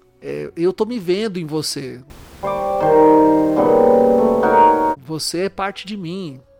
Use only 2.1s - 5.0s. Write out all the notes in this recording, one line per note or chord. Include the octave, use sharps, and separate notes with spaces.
G3 C5 C#6 D6
D#3 C5
A#2 C#3 G3 B3
A3
D#4 F#4 A#4 C#5